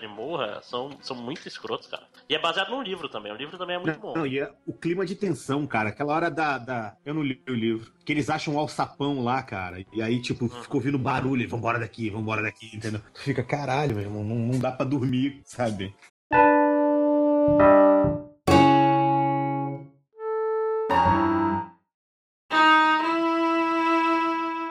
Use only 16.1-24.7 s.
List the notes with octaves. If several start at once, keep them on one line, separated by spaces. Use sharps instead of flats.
D4 B4 A5
G3 D#5 E5
C#3 C#4 E4 F#4 C#5
A4
F2 C#4 C#5 A#5
G2 E4 C#5
D#4
E4